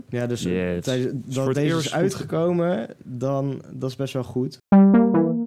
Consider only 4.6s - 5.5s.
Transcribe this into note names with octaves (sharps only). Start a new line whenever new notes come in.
G3
A#3
E3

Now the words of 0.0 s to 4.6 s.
Ja, dus Yes. tijdens- Dus dat voor het deze eerst is uitgekomen, dan dat is best wel goed.